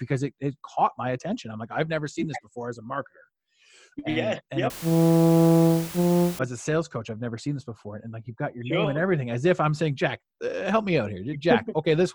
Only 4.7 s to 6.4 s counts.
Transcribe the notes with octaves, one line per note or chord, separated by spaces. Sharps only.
E3
F3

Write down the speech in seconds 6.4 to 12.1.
as a sales coach i've never seen this before and like you've got your name and everything as if i'm saying jack uh, help me out here jack okay this